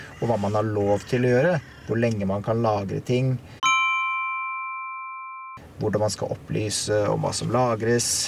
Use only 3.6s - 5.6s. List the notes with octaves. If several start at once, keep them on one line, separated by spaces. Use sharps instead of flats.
C6 E6 D7